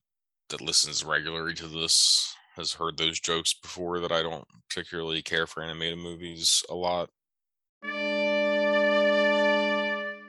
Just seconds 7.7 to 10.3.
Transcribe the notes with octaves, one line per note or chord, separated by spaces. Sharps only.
G#3 D4 D5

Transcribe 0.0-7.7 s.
that listens regularly to this has heard those jokes before that I don't particularly care for animated movies a lot.